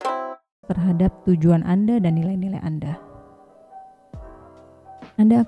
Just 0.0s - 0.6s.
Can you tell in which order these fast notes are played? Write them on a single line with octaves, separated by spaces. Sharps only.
F#3 C4 E4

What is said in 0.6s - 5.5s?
terhadap tujuan Anda dan nilai-nilai Anda. Anda